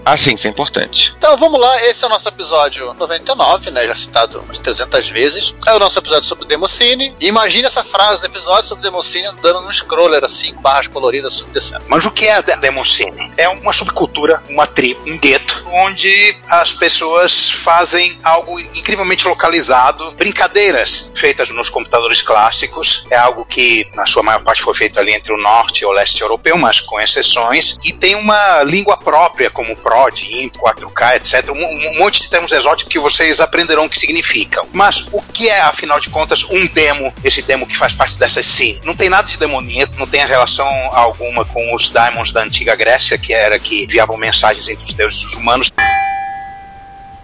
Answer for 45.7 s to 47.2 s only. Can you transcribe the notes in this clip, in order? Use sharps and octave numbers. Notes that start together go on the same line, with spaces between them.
G5 G#6 A6 B6 D7 F#7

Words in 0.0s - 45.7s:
Ah, sim, isso é importante. Então vamos lá, esse é o nosso episódio 99, né? Já citado umas 300 vezes. É o nosso episódio sobre Democine. Imagine essa frase do episódio sobre Democine andando num scroller assim, barras coloridas subdescendo. Mas o que é a de- Democine? É uma subcultura, uma tribo, um gueto, onde as pessoas fazem algo incrivelmente localizado, brincadeiras feitas nos computadores clássicos. É algo que, na sua maior parte, foi feito ali entre o norte e o leste europeu, mas com exceções. E tem uma língua própria, como PROD, IMP, 4K, etc. Um, um monte de termos exóticos que vocês aprenderão o que significam. Mas o que é, afinal de contas, um demo, esse demo que faz parte dessa scene? Não tem nada de demoníaco, não tem relação alguma com os daimons da antiga Grécia, que era que enviavam mensagens entre os deuses e os humanos.